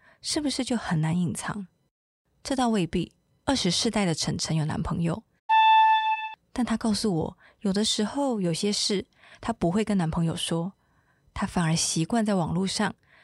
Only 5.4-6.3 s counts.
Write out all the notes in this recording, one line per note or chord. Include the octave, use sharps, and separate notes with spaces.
A5